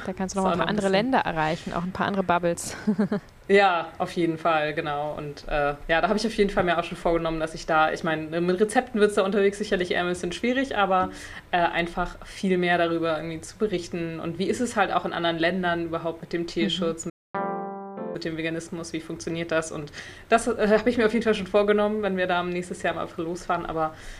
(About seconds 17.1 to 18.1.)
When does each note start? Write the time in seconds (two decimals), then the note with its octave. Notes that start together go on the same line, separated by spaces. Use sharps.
17.35 F3 G3 A3 C4
17.97 F3 A3 C4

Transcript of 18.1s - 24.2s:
mit dem Veganismus, wie funktioniert das? Und das äh, habe ich mir auf jeden Fall schon vorgenommen, wenn wir da nächstes Jahr im April losfahren. Aber